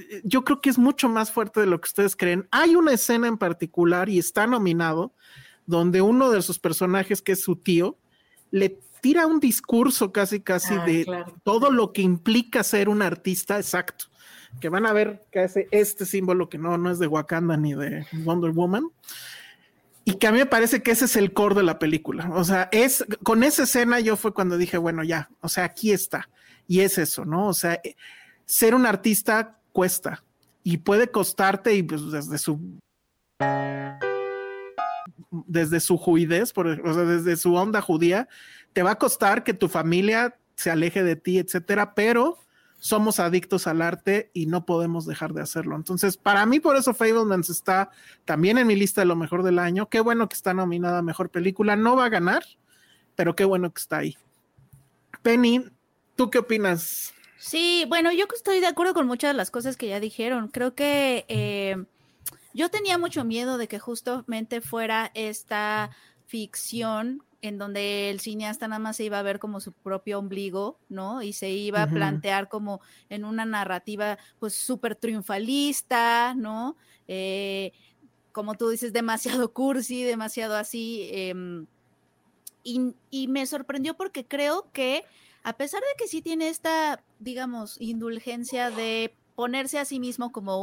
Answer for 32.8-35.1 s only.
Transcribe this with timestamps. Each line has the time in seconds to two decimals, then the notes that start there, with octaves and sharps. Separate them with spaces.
33.40 C#3 D5 E5 G#5 A#6
34.01 G4 B4 G6
34.78 F5 F#5 G#5 D#6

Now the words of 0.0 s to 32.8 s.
yo creo que es mucho más fuerte de lo que ustedes creen. Hay una escena en particular y está nominado donde uno de sus personajes, que es su tío, le tira un discurso casi, casi Ah, de claro. todo lo que implica ser un artista exacto. Que van a ver que hace este símbolo que no, no es de Wakanda ni de Wonder Woman. Y que a mí me parece que ese es el core de la película. O sea, es con esa escena yo fue cuando dije, bueno, ya, o sea, aquí está. Y es eso, ¿no? O sea, eh, ser un artista cuesta y puede costarte y pues desde su